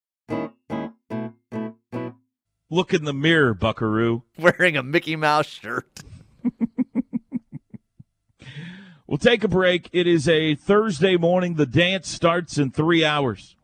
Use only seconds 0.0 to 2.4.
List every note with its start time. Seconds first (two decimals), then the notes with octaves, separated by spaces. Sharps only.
0.29 D#2 D#3 G#3 C#4 E4
0.70 D#2 D#3 G#3 C#4 E4
1.10 B2 A3 E4
1.52 B2 A3 E4
1.92 B2 F#3 B3 E4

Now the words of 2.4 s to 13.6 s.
look in the mirror, Buckaroo. Wearing a Mickey Mouse shirt. We'll take a break. It is a Thursday morning. The dance starts in three hours.